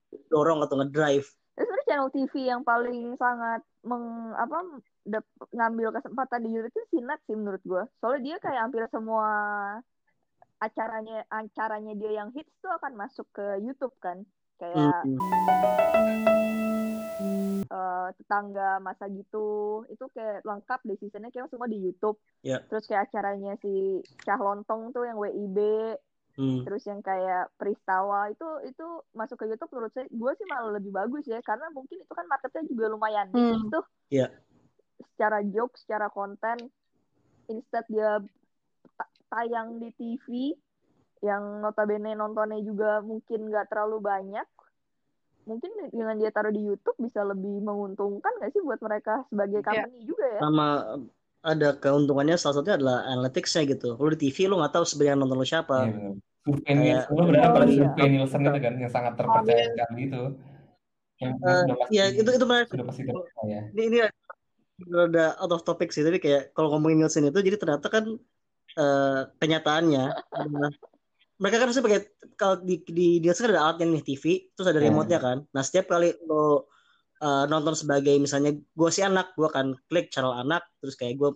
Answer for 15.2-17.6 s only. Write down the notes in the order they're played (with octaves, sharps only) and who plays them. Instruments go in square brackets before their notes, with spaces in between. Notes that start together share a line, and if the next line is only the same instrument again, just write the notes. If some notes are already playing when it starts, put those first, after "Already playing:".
Already playing: [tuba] F#3 [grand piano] B5
[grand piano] A5
F#5
D#5
E5
[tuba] A3 [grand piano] E5
[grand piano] E5
[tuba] G3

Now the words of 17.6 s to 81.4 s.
eh, tetangga masa gitu itu kayak lengkap deh seasonnya kayak semua di YouTube. Ya. Terus kayak acaranya si Cah Lontong tuh yang WIB, Hmm. terus yang kayak Pristawa itu itu masuk ke YouTube menurut saya gue sih malah lebih bagus ya karena mungkin itu kan marketnya juga lumayan niche tuh Iya. secara joke secara konten instead dia ta- tayang di TV yang notabene nontonnya juga mungkin nggak terlalu banyak mungkin dengan dia taruh di YouTube bisa lebih menguntungkan nggak sih buat mereka sebagai Iya. company juga ya Sama ada keuntungannya salah satunya adalah analytics-nya gitu. Lu di TV lu nggak tahu sebenarnya nonton lu siapa. Iya, benar. Survei Nielsen, lu berharap Oh, pada iya. survei Nielsen itu kan yang sangat terpercaya sekali itu. Yang sudah pasti, Iya, itu itu menarik. sudah pasti terpercaya. Ini ini ada out of topic sih, tapi kayak kalau ngomongin Nielsen itu jadi ternyata kan eh, kenyataannya adalah mereka kan harusnya pakai kalau di di Nielsen kan ada alatnya nih TV, terus ada Ya. remote-nya kan. Nah, setiap kali lo eh, nonton sebagai misalnya gue si anak, gue akan klik channel anak, terus kayak gue